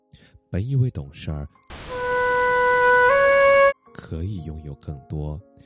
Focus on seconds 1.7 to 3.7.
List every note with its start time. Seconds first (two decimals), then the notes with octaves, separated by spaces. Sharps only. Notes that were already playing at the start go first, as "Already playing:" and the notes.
1.91 B4
3.10 C#5